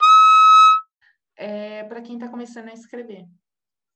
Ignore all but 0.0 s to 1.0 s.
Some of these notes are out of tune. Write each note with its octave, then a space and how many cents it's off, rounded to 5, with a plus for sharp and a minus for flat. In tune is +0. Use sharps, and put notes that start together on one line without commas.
E6 -45